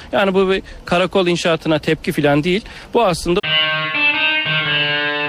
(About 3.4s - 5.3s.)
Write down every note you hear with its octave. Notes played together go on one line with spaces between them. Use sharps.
D#3
D4
D#4
D#3
D3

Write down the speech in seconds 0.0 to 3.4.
Yani bu bir karakol inşaatına tepki falan değil. Bu aslında